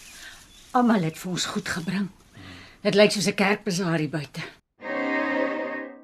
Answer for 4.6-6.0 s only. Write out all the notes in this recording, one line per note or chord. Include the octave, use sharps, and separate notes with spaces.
B3 C#4 D#4 G4 C5 C#5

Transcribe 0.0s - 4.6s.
Almal het vir ons goed gebring. Dit lyk soos 'n kerkbazaar hier buite.